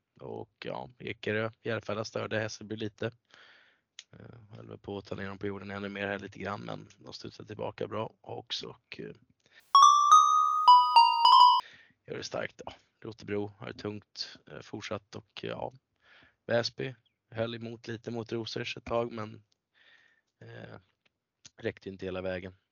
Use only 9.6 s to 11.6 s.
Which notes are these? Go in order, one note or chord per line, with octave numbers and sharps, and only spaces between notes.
C#6
D6
D#6
B5
A#5
B5
C6
B5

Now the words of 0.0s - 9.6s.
Och ja, Ekerö, Järfälla störde Hässelby lite. Eh, höll på att ta ner dem på jorden ännu mer här lite grann men de studsade tillbaka bra också och eh,